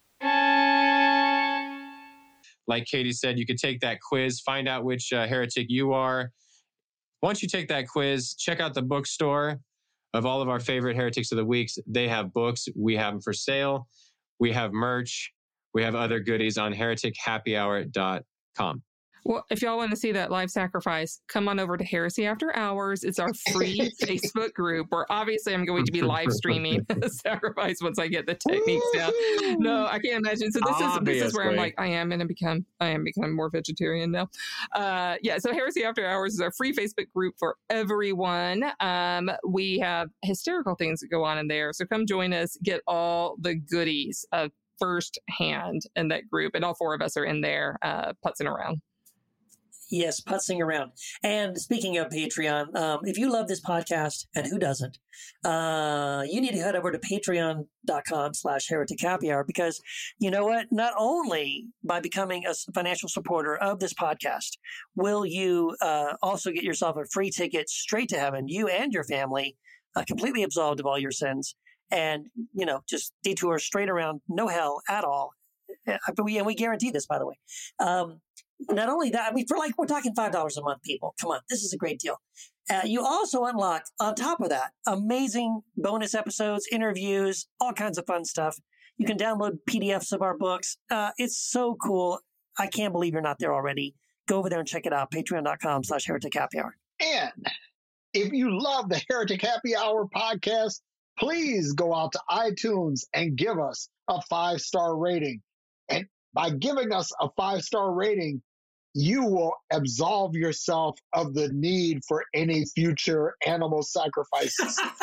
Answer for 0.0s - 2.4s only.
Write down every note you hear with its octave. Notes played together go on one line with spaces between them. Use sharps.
C#4 A5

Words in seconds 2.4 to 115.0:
Like Katie said, you could take that quiz, find out which uh, heretic you are. Once you take that quiz, check out the bookstore of all of our favorite heretics of the weeks. They have books. We have them for sale. We have merch. We have other goodies on heretichappyhour.com. Well, if y'all want to see that live sacrifice, come on over to Heresy After Hours. It's our free Facebook group where obviously I'm going to be live streaming the sacrifice once I get the techniques down. No, I can't imagine. So this is this is where I'm like, I am going to become, I am becoming more vegetarian now. Uh, yeah. So Heresy After Hours is our free Facebook group for everyone. Um, we have hysterical things that go on in there. So come join us, get all the goodies of firsthand in that group, and all four of us are in there, uh, putzing around. Yes, putzing around. And speaking of Patreon, um, if you love this podcast, and who doesn't, uh, you need to head over to patreon.com slash heretic happy hour because you know what? Not only by becoming a financial supporter of this podcast, will you uh, also get yourself a free ticket straight to heaven, you and your family, uh, completely absolved of all your sins, and, you know, just detour straight around, no hell at all. Uh, and we guarantee this, by the way. Um, not only that, I mean, for like, we're talking $5 a month, people. Come on. This is a great deal. Uh, you also unlock, on top of that, amazing bonus episodes, interviews, all kinds of fun stuff. You can download PDFs of our books. Uh, it's so cool. I can't believe you're not there already. Go over there and check it out. Patreon.com slash heretic happy hour. And if you love the Heretic Happy Hour podcast, please go out to iTunes and give us a five star rating. And by giving us a five star rating, you will absolve yourself of the need for any future animal sacrifices.